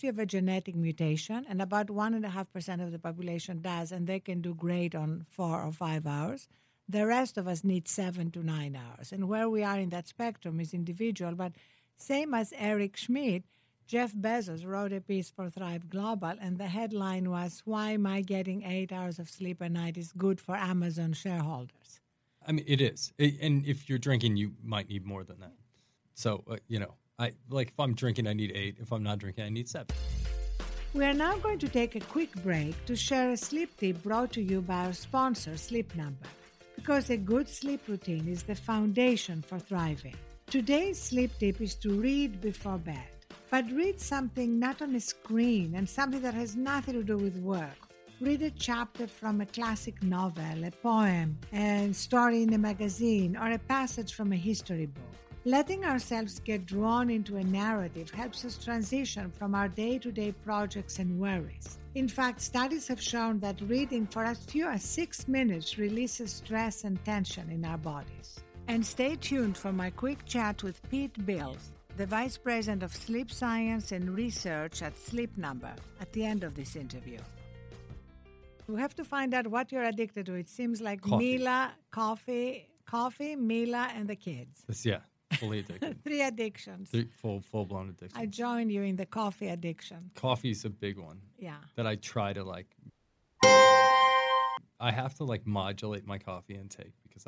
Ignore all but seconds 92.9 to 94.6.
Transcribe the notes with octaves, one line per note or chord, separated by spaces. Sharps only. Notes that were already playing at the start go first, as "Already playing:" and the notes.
C5 G5 A#5 C6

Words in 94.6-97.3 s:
I have to like modulate my coffee intake because